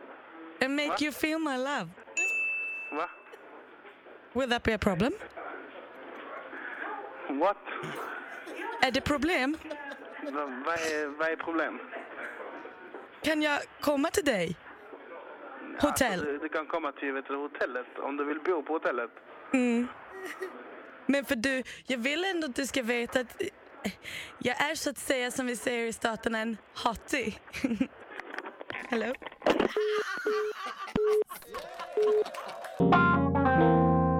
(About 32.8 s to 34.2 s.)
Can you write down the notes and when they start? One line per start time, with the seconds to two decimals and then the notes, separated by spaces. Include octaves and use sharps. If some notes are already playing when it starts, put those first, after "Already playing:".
Already playing: F2 C#3 G3 A#3
32.92 F4
33.13 C#4
33.35 C#4
33.45 C4
33.56 E2 E3 A#3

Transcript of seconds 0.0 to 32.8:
and make you feel my love. Va? Will that be a problem? What? Är det problem? Va- Vad är, vad är problem? Kan jag komma till dig? Hotell? Alltså, du, du kan komma till vet du, hotellet om du vill bo på hotellet. Mm. Men för du, jag vill ändå att du ska veta att jag är så att säga som vi säger i staterna en hottie. Hello?